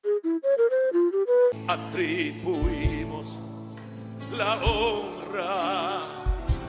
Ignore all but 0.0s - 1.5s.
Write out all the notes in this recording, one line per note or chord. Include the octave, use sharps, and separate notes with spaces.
G#4
E4
C#5
A#4
C5
F4
G4
B4